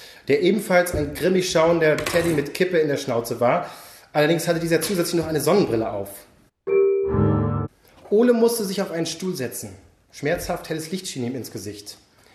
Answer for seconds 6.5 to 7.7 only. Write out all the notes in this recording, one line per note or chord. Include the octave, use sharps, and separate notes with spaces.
G4 A#4 D7
D#2 G#2 D3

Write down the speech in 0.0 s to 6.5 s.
der ebenfalls ein grimmig schauender Teddy mit Kippe in der Schnauze war. Allerdings hatte dieser zusätzlich noch eine Sonnenbrille auf.